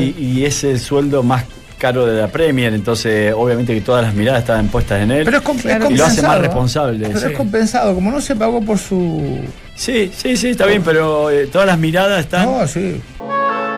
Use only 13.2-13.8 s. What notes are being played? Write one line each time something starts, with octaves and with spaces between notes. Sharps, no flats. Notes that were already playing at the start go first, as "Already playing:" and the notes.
Already playing: C#3 E3 A3
C#5
A4